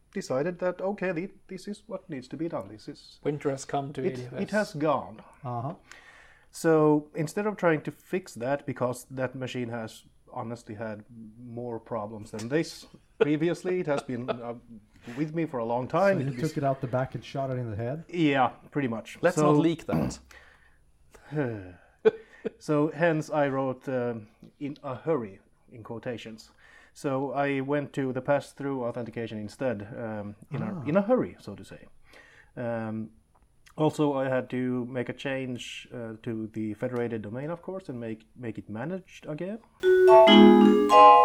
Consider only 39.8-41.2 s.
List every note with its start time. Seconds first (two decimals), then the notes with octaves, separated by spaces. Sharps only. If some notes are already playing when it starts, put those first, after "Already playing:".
39.83 F#4
40.08 E5 A5 C#6
40.27 G#3 B3 D#4 F4 G#4
40.61 D4 G#4
40.89 B4 D#5 F5 G#5 C6